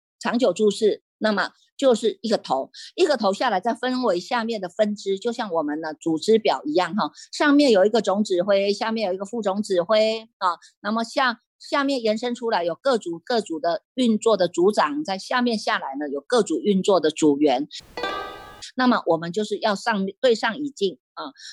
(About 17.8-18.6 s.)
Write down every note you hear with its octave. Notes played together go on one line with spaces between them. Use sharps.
B4
G4
G#4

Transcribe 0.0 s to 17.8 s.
长久住世。那么就是一个头，一个头下来，再分为下面的分支，就像我们的组织表一样哈。上面有一个总指挥，下面有一个副总指挥啊。那么像下面延伸出来有各组各组的运作的组长，在下面下来呢有各组运作的组员。